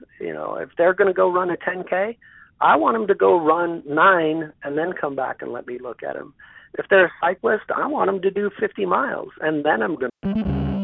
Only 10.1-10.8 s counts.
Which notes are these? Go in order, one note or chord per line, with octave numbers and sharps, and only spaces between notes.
G3
A3
D2 C#3 G3